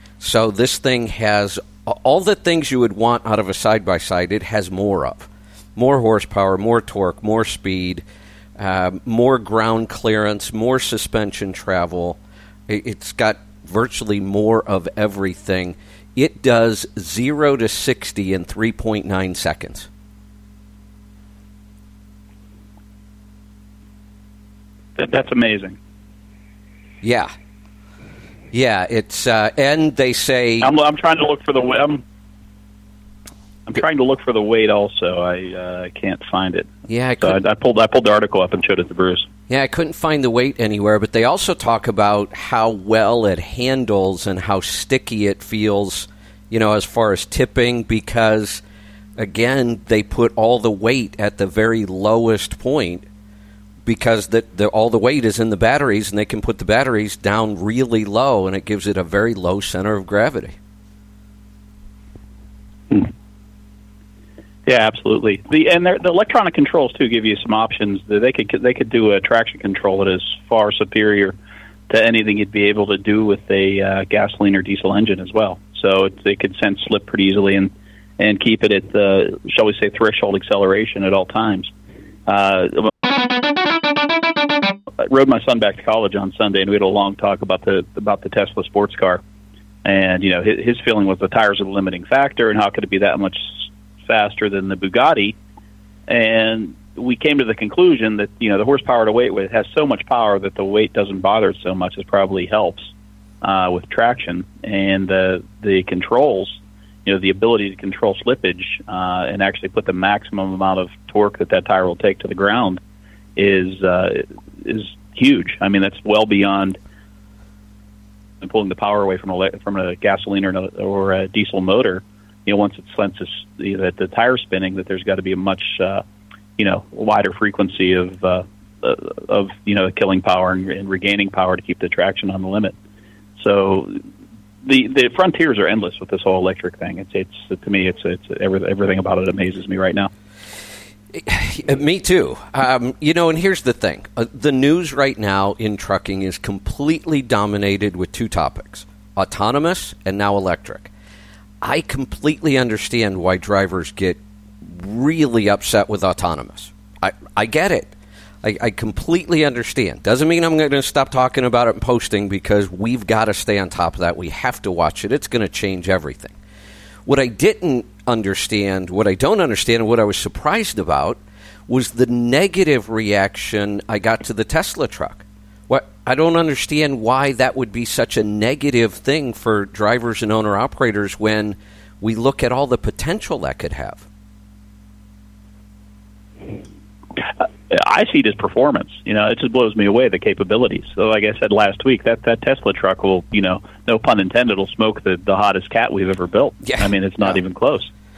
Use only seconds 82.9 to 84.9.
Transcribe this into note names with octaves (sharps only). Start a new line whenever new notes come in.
B3
C#4
B3
B3
D4
F#4
D4
E4
D4
D4
E4
E4
D4
D4
G3